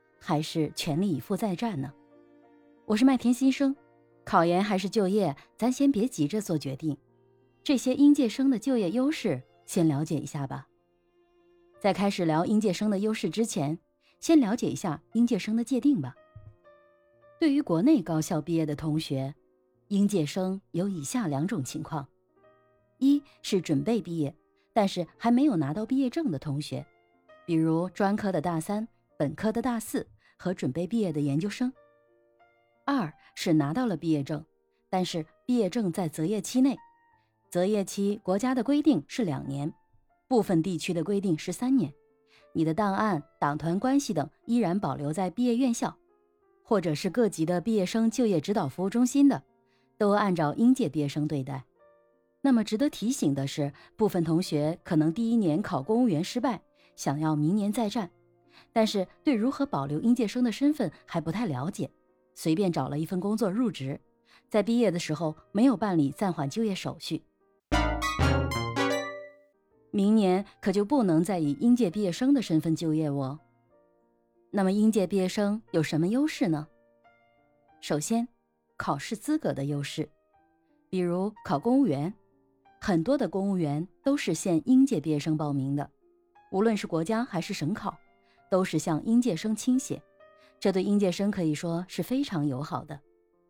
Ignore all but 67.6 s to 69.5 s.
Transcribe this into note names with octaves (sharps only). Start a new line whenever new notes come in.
A1 D4 D#4 F5 F#5 B5
C#6 D#6 B6
E2 C3 D#3 C#4 F6
A#2 C6
C#4 G4 B4 C#5
D5 B6